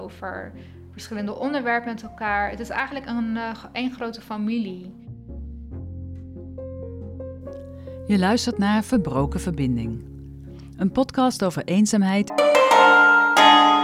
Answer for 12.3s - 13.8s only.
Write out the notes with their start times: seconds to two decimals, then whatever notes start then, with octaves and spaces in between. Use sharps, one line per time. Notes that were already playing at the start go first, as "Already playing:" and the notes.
Already playing: D3 G#3
12.38 D5
12.55 C5
12.71 D3 G#3 A#4
13.37 D3 G#3 G#4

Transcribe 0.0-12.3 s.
over verschillende onderwerpen met elkaar. Het is eigenlijk een, een grote familie. Je luistert naar Verbroken Verbinding. Een podcast over eenzaamheid